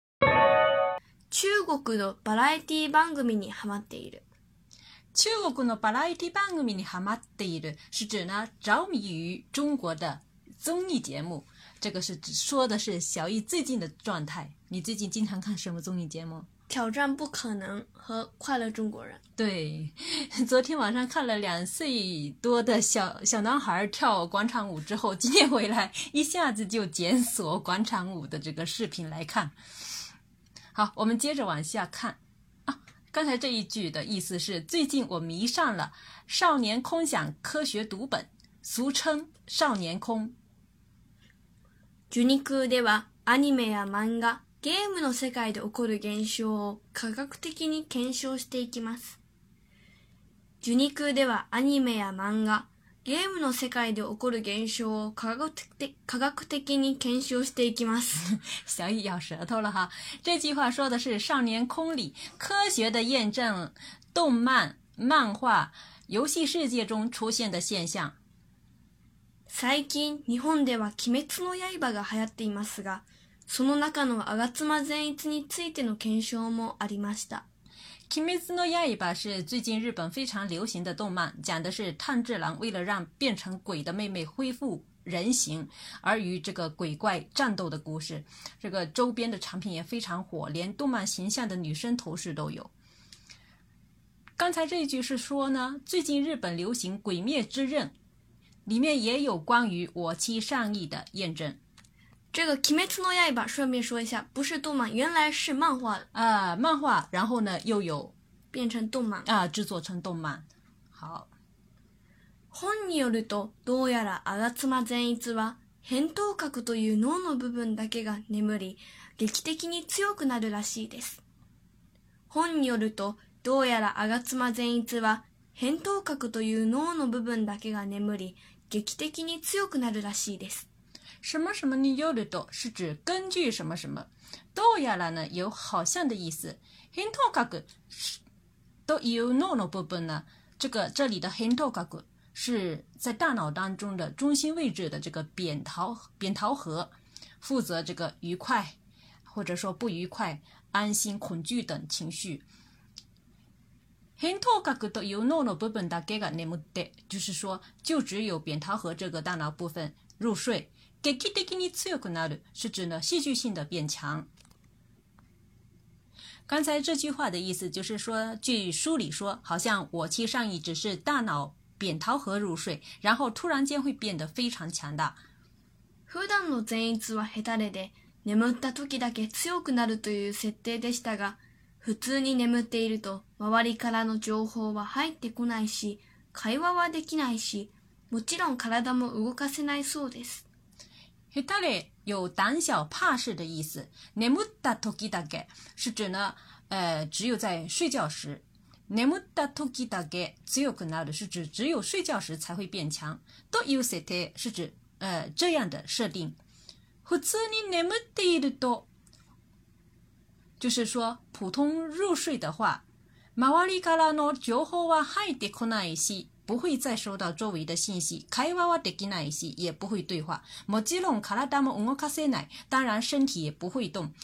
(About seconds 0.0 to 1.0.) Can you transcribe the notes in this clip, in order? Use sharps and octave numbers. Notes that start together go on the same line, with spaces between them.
C#5 D#5 F#5 A5